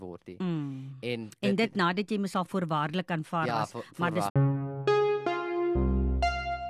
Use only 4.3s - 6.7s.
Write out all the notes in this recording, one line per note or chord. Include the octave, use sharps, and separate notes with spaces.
C#3
G#4
F4
C2
F5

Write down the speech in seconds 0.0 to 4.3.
word nie. Mm. En dit, en dit nadat jy myself voorwaardelik aanvaar ja, as voor, maar dis